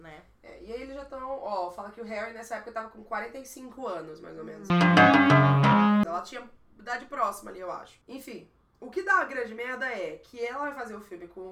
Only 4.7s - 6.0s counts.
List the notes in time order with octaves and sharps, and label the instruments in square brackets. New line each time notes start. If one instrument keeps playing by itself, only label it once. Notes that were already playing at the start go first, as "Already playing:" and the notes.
Already playing: [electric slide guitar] F3
[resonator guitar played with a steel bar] G2
[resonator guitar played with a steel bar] G#2 [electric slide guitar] C#4
[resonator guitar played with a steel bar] G2
[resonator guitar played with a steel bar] F#2 [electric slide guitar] C#3
[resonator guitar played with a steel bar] F2 [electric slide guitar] G#3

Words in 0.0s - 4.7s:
né? É, e aí eles já estão, ó, fala que o Harry nessa época tava com 45 anos, mais ou menos.